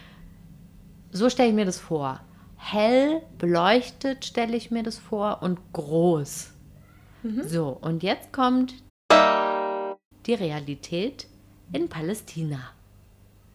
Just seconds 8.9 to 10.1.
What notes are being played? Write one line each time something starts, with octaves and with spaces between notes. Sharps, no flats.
G3 A#3 D#4 E5